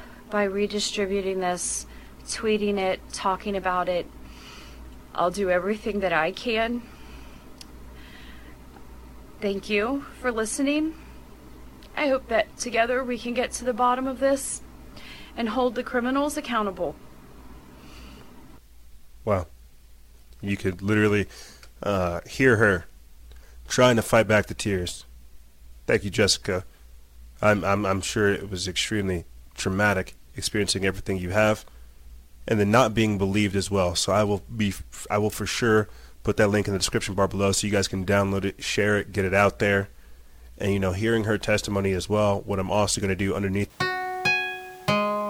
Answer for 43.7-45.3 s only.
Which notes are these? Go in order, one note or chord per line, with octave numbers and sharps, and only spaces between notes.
F#4
G#5
G#3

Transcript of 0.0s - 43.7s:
by redistributing this, tweeting it, talking about it. I'll do everything that I can. Thank you for listening. I hope that together we can get to the bottom of this and hold the criminals accountable. Wow. You could literally uh, hear her trying to fight back the tears. Thank you, Jessica. I'm, I'm, I'm sure it was extremely traumatic experiencing everything you have and then not being believed as well. So I will be, I will for sure put that link in the description bar below so you guys can download it, share it, get it out there. And, you know, hearing her testimony as well, what I'm also going to do underneath